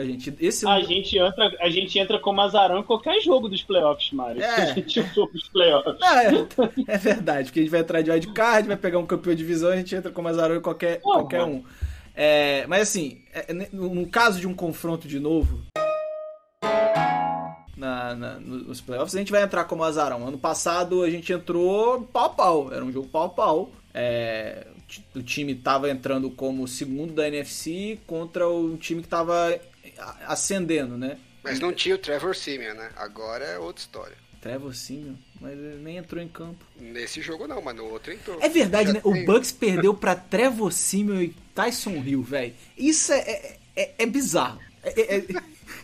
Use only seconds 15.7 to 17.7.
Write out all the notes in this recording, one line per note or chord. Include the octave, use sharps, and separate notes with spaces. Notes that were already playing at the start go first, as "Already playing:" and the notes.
D#5
G#3 A3 C#4 D4
E2 C#4 F#5